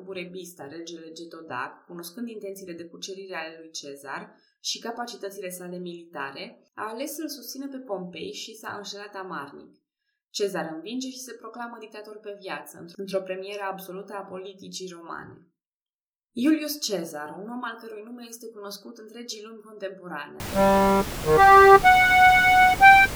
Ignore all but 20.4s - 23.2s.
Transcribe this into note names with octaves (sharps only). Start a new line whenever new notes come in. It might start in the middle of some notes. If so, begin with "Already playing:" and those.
G3
D#3
G4
F#5
G5